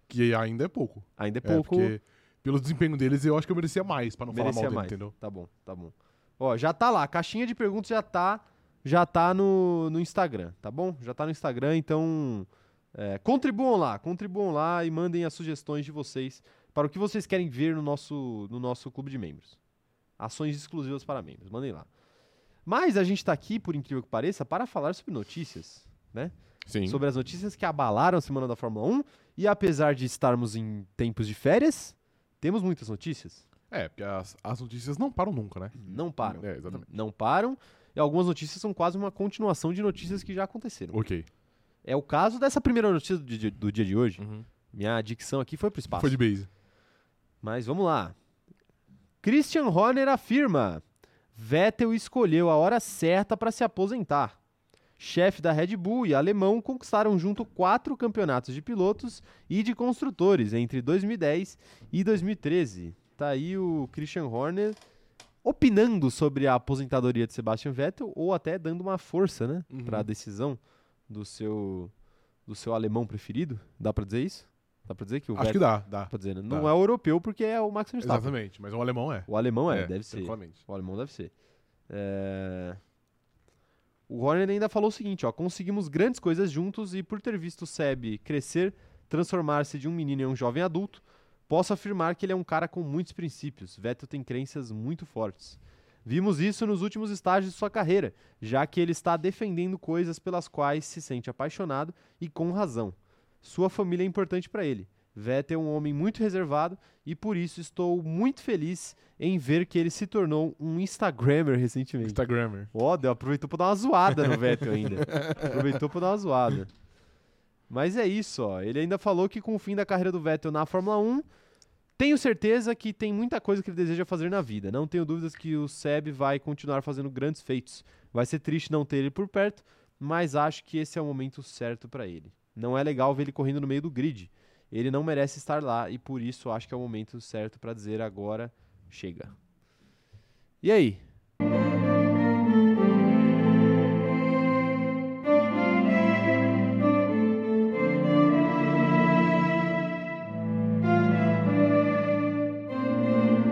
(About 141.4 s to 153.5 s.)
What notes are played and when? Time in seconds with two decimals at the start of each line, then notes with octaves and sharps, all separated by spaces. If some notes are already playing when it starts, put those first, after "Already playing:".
Already playing: A2 F3 A#3 D4
141.52 C4 C5
141.84 D4 D5
142.14 A#3 A#4
142.46 A3 A4
142.76 A2 E3 G3 A3 C4 G4
143.07 A3 A4
143.38 A3 A4
144.01 C4 C5
145.24 A2 G3 C4 D4 D5
145.56 F4 F5
145.87 E4 E5
146.80 D4 D5
147.11 A3 A4
147.43 A3 A4
147.73 D3 F3 A#3 C4 D4 C5
148.04 D4 D5
148.35 E4 E5
150.22 A2 E3 G3
150.83 F4 F5
151.14 E4 E5
151.45 D4 D5
152.70 A#2 A3 C4 D4 C5
153.01 C4 C5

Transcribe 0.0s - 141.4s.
Que ainda é pouco. Ainda é É, pouco. porque pelo desempenho deles, eu acho que eu merecia mais pra não falar merecia mal dele, mais. entendeu? Tá bom, tá bom. Ó, já tá lá. A caixinha de perguntas já tá, já tá no, no Instagram, tá bom? Já tá no Instagram, então é, contribuam lá, contribuam lá e mandem as sugestões de vocês para o que vocês querem ver no nosso, no nosso clube de membros. Ações exclusivas para membros, mandem lá. Mas a gente tá aqui, por incrível que pareça, para falar sobre notícias, né? Sim. Sobre as notícias que abalaram a semana da Fórmula 1 e apesar de estarmos em tempos de férias, temos muitas notícias. É, porque as, as notícias não param nunca, né? Não param. É, exatamente. Não param. E algumas notícias são quase uma continuação de notícias que já aconteceram. Ok. É o caso dessa primeira notícia do dia, do dia de hoje. Minha dicção aqui foi pro espaço. Foi de base. Mas vamos lá. Christian Horner afirma: Vettel escolheu a hora certa para se aposentar. Chefe da Red Bull e alemão conquistaram junto quatro campeonatos de pilotos e de construtores entre 2010 e 2013. Tá aí o Christian Horner opinando sobre a aposentadoria de Sebastian Vettel ou até dando uma força, né, Uhum. para a decisão do seu do seu alemão preferido. Dá para dizer isso? Dá para dizer que o Acho que dá, dá. Pra dizer, né? Não Tá. é o europeu porque é o Max Verstappen. Exatamente, mas o alemão é. O alemão é, É, deve ser. O alemão deve ser. É, O Horner ainda falou o seguinte, ó, conseguimos grandes coisas juntos e por ter visto o Seb crescer, transformar-se de um menino em um jovem adulto, posso afirmar que ele é um cara com muitos princípios. Vettel tem crenças muito fortes. Vimos isso nos últimos estágios de sua carreira, já que ele está defendendo coisas pelas quais se sente apaixonado e com razão. Sua família é importante para ele. Vettel é um homem muito reservado e por isso estou muito feliz em ver que ele se tornou um Instagrammer recentemente. Instagrammer. Ó, deu- aproveitou pra dar uma zoada no Vettel ainda. aproveitou pra dar uma zoada. Mas é isso, ó. Ele ainda falou que com o fim da carreira do Vettel na Fórmula 1, tenho certeza que tem muita coisa que ele deseja fazer na vida. Não tenho dúvidas que o Seb vai continuar fazendo grandes feitos. Vai ser triste não ter ele por perto, mas acho que esse é o momento certo pra ele. Não é legal ver ele correndo no meio do grid. Ele não merece estar lá e por isso acho que é o momento certo pra dizer agora chega. E aí?